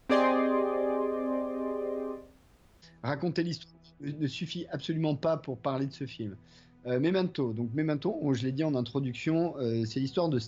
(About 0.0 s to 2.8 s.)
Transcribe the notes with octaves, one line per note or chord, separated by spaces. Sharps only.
C4 G4 G#4 D5 D#5 C6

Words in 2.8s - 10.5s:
raconter l'histoire ne suffit absolument pas pour parler de ce film. Euh, Memento, donc Memento, on- je l'ai dit en introduction, euh, c'est l'histoire de ce